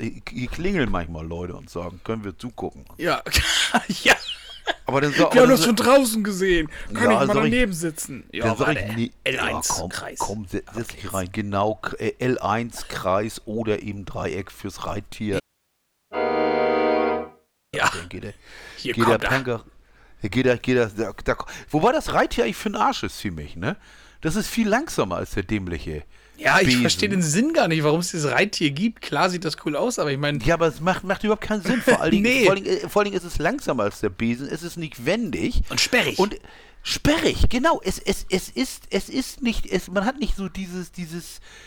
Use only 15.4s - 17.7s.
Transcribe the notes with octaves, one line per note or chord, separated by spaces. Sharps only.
D#2 D#3 G#3 B3 G4 F5